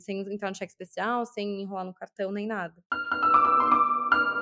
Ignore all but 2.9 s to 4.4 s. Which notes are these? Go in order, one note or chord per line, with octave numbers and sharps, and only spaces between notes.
F6
F6
E6
D6
E6
C6
D6
F6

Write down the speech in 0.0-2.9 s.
sem entrar no cheque especial, sem enrolar no cartão nem nada.